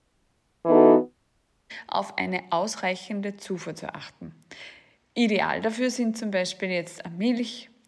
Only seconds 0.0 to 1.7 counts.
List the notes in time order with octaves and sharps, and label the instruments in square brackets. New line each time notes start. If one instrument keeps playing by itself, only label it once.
[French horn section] E3 B3 D#4 F#4 A4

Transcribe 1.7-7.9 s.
auf eine ausreichende Zufuhr zu achten. Ideal dafür sind zum Beispiel jetzt Milch,